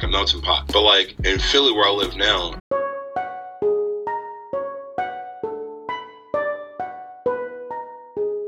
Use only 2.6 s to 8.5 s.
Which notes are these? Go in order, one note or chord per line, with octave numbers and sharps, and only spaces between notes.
C#5
F#5
G#4
A#5
C#5
F#5
A4
B5
D5
F#5
B4
A#5
G#4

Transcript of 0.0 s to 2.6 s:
a melting pot. But like in Philly, where I live now,